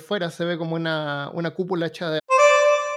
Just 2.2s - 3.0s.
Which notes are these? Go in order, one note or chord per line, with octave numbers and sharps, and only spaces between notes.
C5
D5